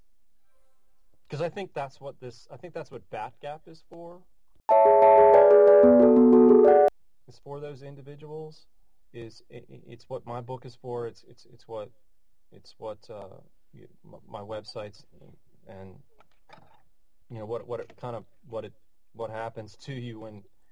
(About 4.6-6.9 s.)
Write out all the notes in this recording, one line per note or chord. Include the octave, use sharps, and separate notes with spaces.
C#5 E5 A5
G#4
C#5 E5 A5
G#4
B4 D5 G#5
G#4
B4 D5 G#5
B3
F#4 A4
B3
F#4 A4
G#4
D5 F#5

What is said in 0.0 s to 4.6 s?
because I think that's what this I think that's what BatGap is for.